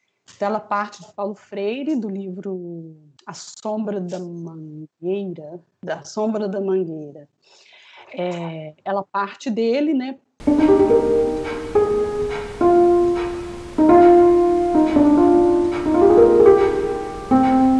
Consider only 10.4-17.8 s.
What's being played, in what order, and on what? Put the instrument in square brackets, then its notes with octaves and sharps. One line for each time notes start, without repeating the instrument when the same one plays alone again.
[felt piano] D4
D#4
G4
G4
A#4
G#4
F4
D#4
F4
D#4
D4
F4
D#4
F4
G4
G#4
A#4
G#4
G4
C4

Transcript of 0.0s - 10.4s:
Então ela parte de Paulo Freire, do livro A Sombra da Mangueira, da Sombra da Mangueira. É, ela parte dele, né,